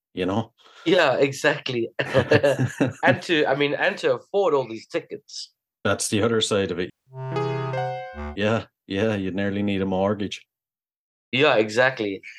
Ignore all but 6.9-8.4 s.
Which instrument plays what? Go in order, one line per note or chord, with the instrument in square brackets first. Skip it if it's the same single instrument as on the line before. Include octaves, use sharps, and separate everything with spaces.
[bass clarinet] C3
[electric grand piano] E3 G#4
C5 F#5
[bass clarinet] D2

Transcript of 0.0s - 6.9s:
you know? Yeah, exactly. and to, I mean, and to afford all these tickets. That's the other side of it.